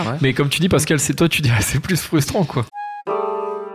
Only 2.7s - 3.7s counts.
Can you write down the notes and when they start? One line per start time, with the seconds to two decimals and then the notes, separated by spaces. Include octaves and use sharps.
2.74 G#5
3.07 G3 A3 G#4 D5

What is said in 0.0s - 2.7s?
Ouais. Mais comme tu dis, Pascal, c'est toi, tu dis, c'est plus frustrant, quoi.